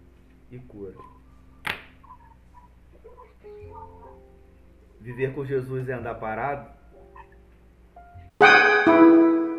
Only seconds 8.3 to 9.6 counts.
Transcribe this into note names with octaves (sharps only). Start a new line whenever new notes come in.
G#4 F#5 G5 D#6
E4